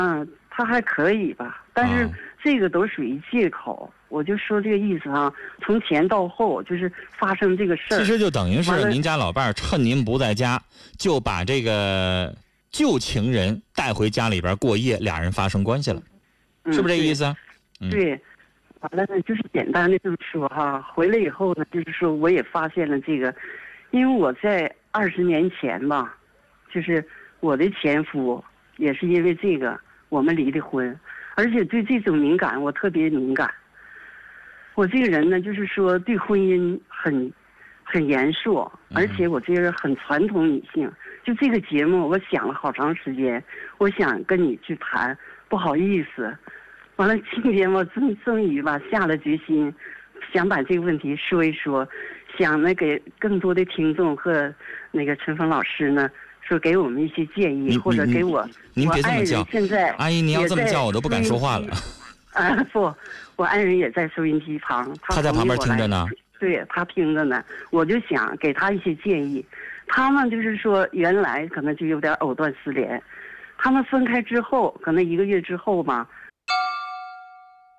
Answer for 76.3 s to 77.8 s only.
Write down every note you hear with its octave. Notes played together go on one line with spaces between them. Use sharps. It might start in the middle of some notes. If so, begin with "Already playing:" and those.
F#5 D6 F6 E7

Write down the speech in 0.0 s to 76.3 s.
嗯，他还可以吧，但是啊这个都属于借口。我就说这个意思啊，从前到后就是发生这个事儿。其实就等于是您家老伴儿趁您不在家，就把这个旧情人带回家里边过夜，俩人发生关系了，嗯是不是这对意思啊？嗯对，完了呢，就是简单的这么说哈。回来以后呢，就是说我也发现了这个，因为我在二十年前吧，就是我的前夫也是因为这个我们离的婚，而且对这种敏感我特别敏感。我这个人呢，就是说对婚姻很很严肃，而且我这个人很传统女性。就这个节目，我想了好长时间，我想跟你去谈，不好意思。完了，今天我终终于吧下了决心，想把这个问题说一说，想呢给更多的听众和那个陈峰老师呢说给我们一些建议，或者给我您我爱人别这么叫，现在阿姨，您要这么叫，我都不敢说话了啊不，我爱人也在收音机旁，他在旁边听着呢。对他听着呢，我就想给他一些建议。他们就是说，原来可能就有点藕断丝连，他们分开之后，可能一个月之后吧，